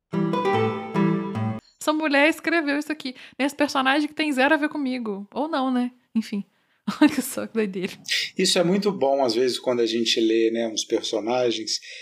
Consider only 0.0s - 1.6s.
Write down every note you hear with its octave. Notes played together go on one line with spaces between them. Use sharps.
E3 G3
B4
G4
A2 A4
E3 G3
A2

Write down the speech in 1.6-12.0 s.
Essa mulher escreveu isso aqui nesse personagem que tem zero a ver comigo. Ou não, né? Enfim. Olha só que doideira. Isso é muito bom, às vezes, quando a gente lê né, uns personagens